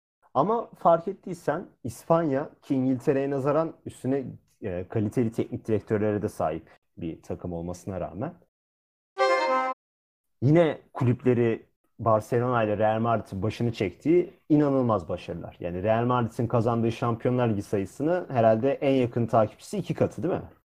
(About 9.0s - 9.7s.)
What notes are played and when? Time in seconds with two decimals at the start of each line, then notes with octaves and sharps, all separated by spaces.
9.19 G4 C5
9.29 F4
9.39 D#4
9.48 C4